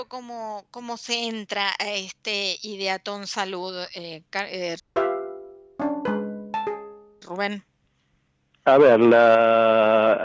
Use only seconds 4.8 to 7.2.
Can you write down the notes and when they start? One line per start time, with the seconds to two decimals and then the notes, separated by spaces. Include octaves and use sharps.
4.96 F4 G4 B4 E5 F5
5.80 C#4 D4
6.05 G#3 B4
6.54 A5
6.67 G#4